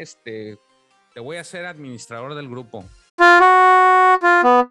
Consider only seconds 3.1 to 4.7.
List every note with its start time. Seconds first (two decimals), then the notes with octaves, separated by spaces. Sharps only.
3.20 F4
3.40 F#4
4.23 F4
4.43 B3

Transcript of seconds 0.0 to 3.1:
Este, te voy a ser administrador del grupo.